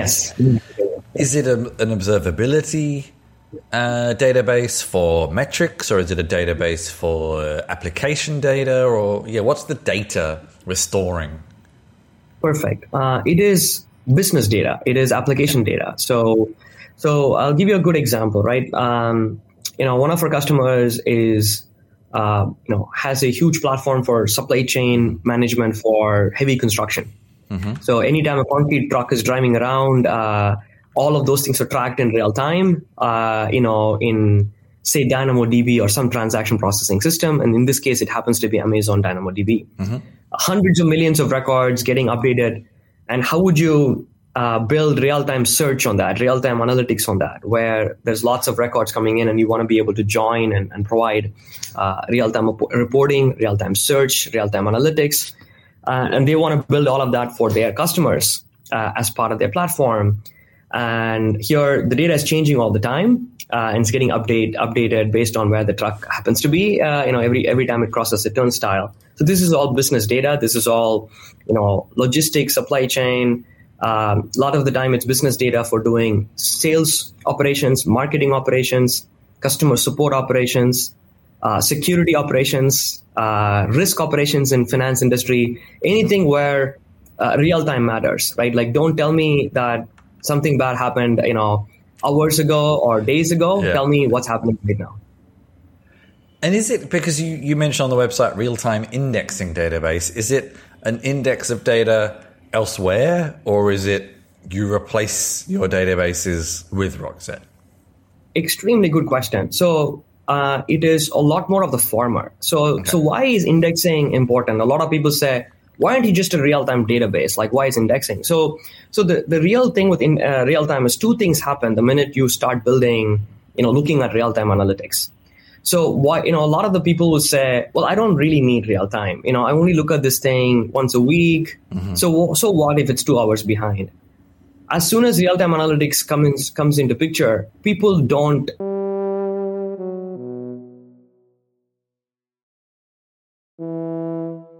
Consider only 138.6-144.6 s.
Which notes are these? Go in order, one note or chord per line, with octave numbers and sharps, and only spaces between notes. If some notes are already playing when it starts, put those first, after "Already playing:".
Already playing: G3
F#3
B2
E3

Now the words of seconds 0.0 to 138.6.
Yes. Is it a, an observability uh, database for metrics, or is it a database for application data, or yeah, what's the data we're? Perfect. Uh, it is business data. It is application data. So, so I'll give you a good example, right? Um, you know, one of our customers is uh, you know, has a huge platform for supply chain management for heavy construction. Mm-hmm. So anytime a concrete truck is driving around, uh, all of those things are tracked in real time. Uh, you know, in say DynamoDB or some transaction processing system, and in this case, it happens to be Amazon DynamoDB. Mm-hmm. Hundreds of millions of records getting updated, and how would you uh, build real-time search on that, real-time analytics on that, where there's lots of records coming in, and you want to be able to join and, and provide uh, real-time reporting, real-time search, real-time analytics, uh, and they want to build all of that for their customers uh, as part of their platform. And here, the data is changing all the time, uh, and it's getting update updated based on where the truck happens to be. Uh, you know, every every time it crosses a turnstile. So this is all business data. This is all you know, logistics, supply chain a um, lot of the time, it's business data for doing sales operations, marketing operations, customer support operations, uh, security operations, uh, risk operations in finance industry, anything where uh, real time matters, right? Like, don't tell me that something bad happened, you know, hours ago or days ago. Yeah. Tell me what's happening right now. And is it because you, you mentioned on the website real time indexing database? Is it an index of data elsewhere, or is it you replace your databases with Rockset? Extremely good question. So uh, it is a lot more of the former. So okay. so why is indexing important? A lot of people say, why aren't you just a real-time database? Like why is indexing? So so the, the real thing with in, uh, real-time is two things happen the minute you start building, you know, looking at real-time analytics. So why you know a lot of the people will say, well, I don't really need real time. You know, I only look at this thing once a week. Mm-hmm. So so what if it's two hours behind? As soon as real time analytics comes comes into picture, people don't